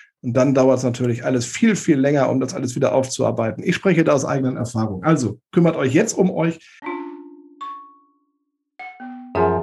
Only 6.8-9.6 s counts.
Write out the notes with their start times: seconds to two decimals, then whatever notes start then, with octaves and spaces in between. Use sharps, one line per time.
6.82 C#4 D4 F4
7.61 C#6
8.79 F#5
9.00 B3
9.35 F#2 F3 G#4 E5 G#5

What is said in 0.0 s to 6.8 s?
Und dann dauert es natürlich alles viel, viel länger, um das alles wieder aufzuarbeiten. Ich spreche da aus eigenen Erfahrungen. Also kümmert euch jetzt um euch